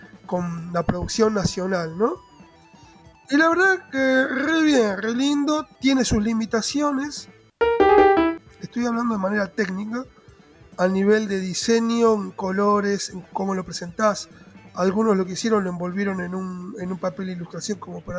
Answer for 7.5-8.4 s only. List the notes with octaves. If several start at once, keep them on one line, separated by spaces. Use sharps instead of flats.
A#4
G4
G#4
G4
E4